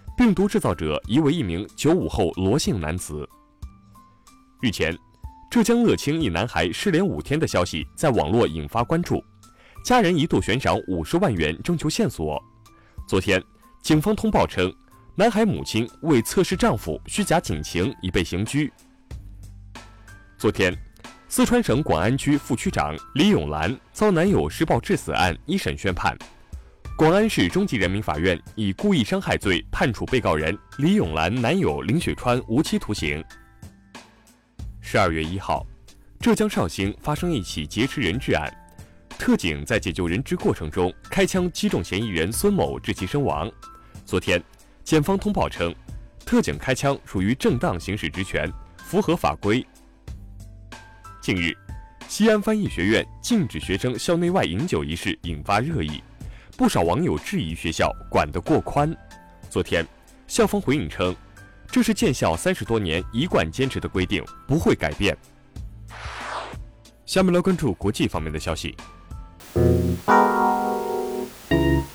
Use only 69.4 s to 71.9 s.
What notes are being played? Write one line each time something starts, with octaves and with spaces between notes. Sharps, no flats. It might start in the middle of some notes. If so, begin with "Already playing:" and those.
F2 B2
G#3 B3 F#4 G4 A4 A#4
C#2 E3 A#5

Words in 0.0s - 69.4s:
病毒制造者疑为一名九五后罗姓男子。日前，浙江乐清一男孩失联五天的消息在网络引发关注，家人一度悬赏五十万元征求线索。昨天，警方通报称，男孩母亲为测试丈夫虚假警情已被刑拘。昨天，四川省广安区副区长李永兰遭男友施暴致死案一审宣判，广安市中级人民法院以故意伤害罪判处被告人李永兰男友林雪川无期徒刑。十二月一号，浙江绍兴发生一起劫持人质案，特警在解救人质过程中开枪击中嫌疑人孙某，致其身亡。昨天，检方通报称，特警开枪属于正当行使职权，符合法规。近日，西安翻译学院禁止学生校内外饮酒一事引发热议，不少网友质疑学校管得过宽。昨天，校方回应称，这是建校三十多年一贯坚持的规定，不会改变。下面来关注国际方面的消息。